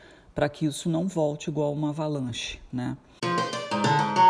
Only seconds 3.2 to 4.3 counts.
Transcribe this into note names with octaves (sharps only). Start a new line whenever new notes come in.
F3
C5
D5
G#2
D3
G#2
F#3